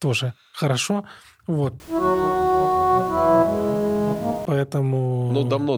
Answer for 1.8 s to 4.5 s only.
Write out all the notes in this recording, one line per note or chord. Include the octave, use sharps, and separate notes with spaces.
E4
D#2 F#3 F#4
D#3 F#3
D#2
D#3 F#3
E2
B2 F#3
E2 E3 E4
B2 F#3
F#2 G#3
C#3 E3
F#2
C#3 E3
G#2 A#3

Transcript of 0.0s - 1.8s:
тоже хорошо. Вот,